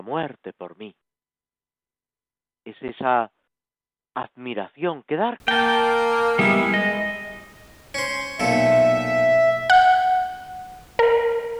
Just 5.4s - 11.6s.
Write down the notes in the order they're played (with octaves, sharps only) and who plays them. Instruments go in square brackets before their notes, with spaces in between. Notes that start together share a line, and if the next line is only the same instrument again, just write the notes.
[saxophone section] A#3 [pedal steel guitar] G5 A5
[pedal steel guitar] G3 B3 E4 [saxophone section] G#3
[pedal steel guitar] D#5
[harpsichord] C#4 C5
[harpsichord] B1 A#2 A4 [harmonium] E5
[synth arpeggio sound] F#5
A#4